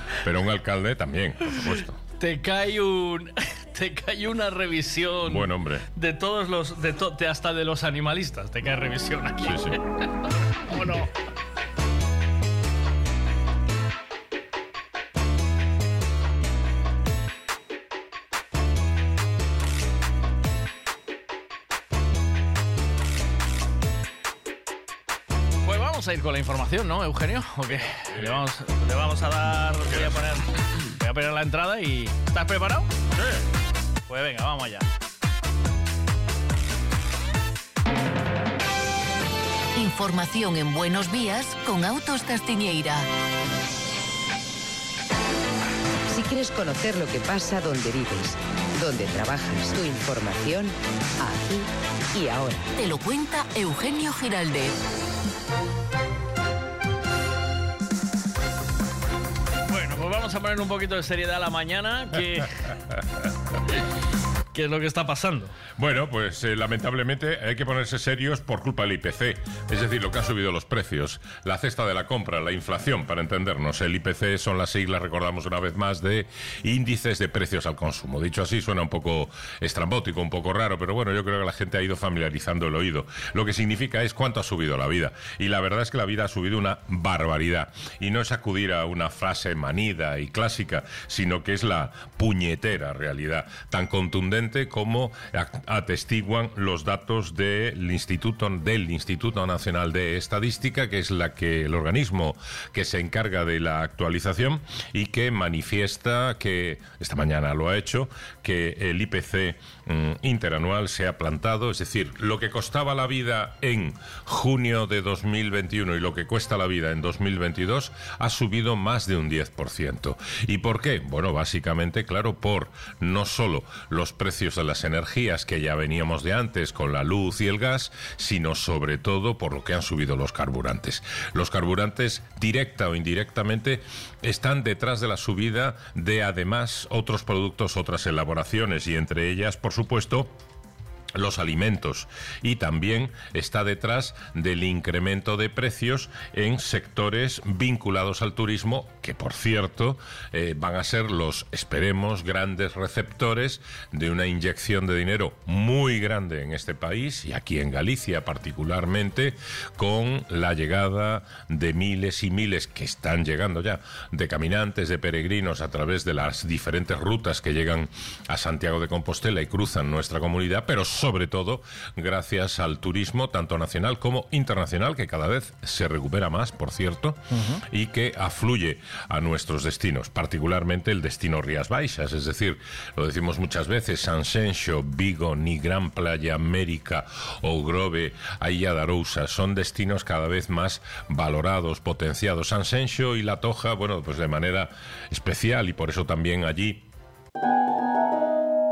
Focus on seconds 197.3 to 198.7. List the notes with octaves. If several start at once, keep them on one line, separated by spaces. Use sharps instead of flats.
G5
B3 F#5 G#5
A5
B3 G#5 A#5
E5 F#5
D#4 D#5 F5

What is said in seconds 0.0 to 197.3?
Pero a un alcalde también, por supuesto. Te cae un. Te cae una revisión. Buen hombre. De todos los. De to- de hasta de los animalistas. Te cae revisión aquí. Sí, sí. ¿O no? Pues vamos a ir con la información, ¿no, Eugenio? ¿O qué? Le vamos, le vamos a dar. Voy a poner. Voy a poner la entrada y. ¿Estás preparado? Sí. Pues venga, vamos allá. Información en Buenos Días con Autos Castiñeira. Si quieres conocer lo que pasa donde vives, donde trabajas, tu información, aquí y ahora. Te lo cuenta Eugenio Giraldez. Bueno, pues vamos a poner un poquito de seriedad a la mañana. Que, ¿Qué es lo que está pasando? Bueno, pues eh, lamentablemente hay que ponerse serios por culpa del IPC, es decir, lo que ha subido los precios, la cesta de la compra, la inflación, para entendernos. El IPC son las siglas, recordamos una vez más, de índices de precios al consumo. Dicho así, suena un poco estrambótico, un poco raro, pero bueno, yo creo que la gente ha ido familiarizando el oído. Lo que significa es cuánto ha subido la vida. Y la verdad es que la vida ha subido una barbaridad. Y no es acudir a una frase manida y clásica, sino que es la puñetera realidad, tan contundente como atestiguan los datos del Instituto, del Instituto Nacional de Estadística, que es la que, el organismo que se encarga de la actualización y que manifiesta que, esta mañana lo ha hecho, que el IPC mm, interanual se ha plantado, es decir, lo que costaba la vida en junio de 2021 y lo que cuesta la vida en 2022 ha subido más de un 10%. ¿Y por qué? Bueno, básicamente, claro, por no solo los precios de las energías que ya veníamos de antes con la luz y el gas, sino sobre todo por lo que han subido los carburantes. Los carburantes, directa o indirectamente, están detrás de la subida de además otros productos, otras elaboraciones y entre ellas, por supuesto, los alimentos. Y también está detrás del incremento de precios en sectores vinculados al turismo que por cierto eh, van a ser los esperemos grandes receptores de una inyección de dinero muy grande en este país y aquí en Galicia particularmente con la llegada de miles y miles que están llegando ya de caminantes de peregrinos a través de las diferentes rutas que llegan a Santiago de Compostela y cruzan nuestra comunidad pero sobre todo gracias al turismo tanto nacional como internacional, que cada vez se recupera más, por cierto, y que afluye a nuestros destinos, particularmente el destino Rías Baixas, es decir, lo decimos muchas veces, Sanxenxo, Vigo, ni Gran Playa, América o Grove, Ailla de Arousa, son destinos cada vez más valorados, potenciados. Sanxenxo y La Toja, bueno, pues de manera especial y por eso también allí